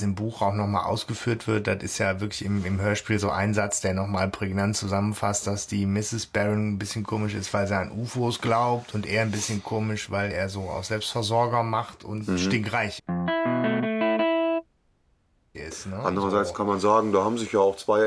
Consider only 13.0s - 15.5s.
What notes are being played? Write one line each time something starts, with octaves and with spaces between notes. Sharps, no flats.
F2
E4
B2
A3
A3
E4
E4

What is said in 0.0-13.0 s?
im Buch auch nochmal ausgeführt wird. Das ist ja wirklich im, im Hörspiel so ein Satz, der nochmal prägnant zusammenfasst, dass die Mrs. Barron ein bisschen komisch ist, weil sie an UFOs glaubt und er ein bisschen komisch, weil er so auf Selbstversorger macht und stinkreich